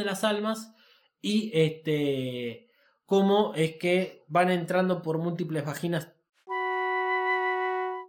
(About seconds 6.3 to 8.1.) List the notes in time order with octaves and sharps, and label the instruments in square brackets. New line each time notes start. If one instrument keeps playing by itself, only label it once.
[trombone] F#4 [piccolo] B5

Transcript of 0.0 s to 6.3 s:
de las almas y este cómo es que van entrando por múltiples vaginas